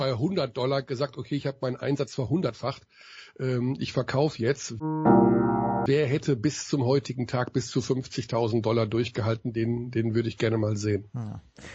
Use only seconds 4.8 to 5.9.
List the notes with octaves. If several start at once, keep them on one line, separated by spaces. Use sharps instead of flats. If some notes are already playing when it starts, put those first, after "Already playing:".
Already playing: D#3
C2 A#2 G3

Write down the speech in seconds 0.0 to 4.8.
bei 100 Dollar gesagt, okay, ich habe meinen Einsatz verhundertfacht, ähm, ich verkaufe jetzt.